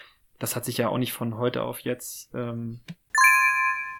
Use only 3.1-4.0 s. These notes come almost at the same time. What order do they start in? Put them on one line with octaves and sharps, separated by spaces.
A6 C6 G#6 D7 D#7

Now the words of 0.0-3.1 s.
das hat sich ja auch nicht von heute auf jetzt ähm,